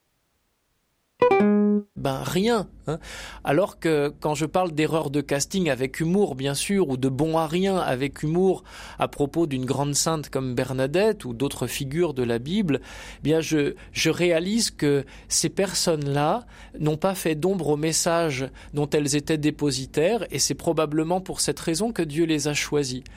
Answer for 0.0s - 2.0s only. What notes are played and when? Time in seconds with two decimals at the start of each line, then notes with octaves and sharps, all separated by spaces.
1.22 B4
1.31 G4
1.40 G#3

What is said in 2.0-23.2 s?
Ben rien. Hein. Alors que quand je parle d'erreur de casting avec humour bien sûr ou de bon à rien avec humour à propos d'une grande sainte comme Bernadette ou d'autres figures de la Bible, eh bien je je réalise que ces personnes-là n'ont pas fait d'ombre au message dont elles étaient dépositaires et c'est probablement pour cette raison que Dieu les a choisis.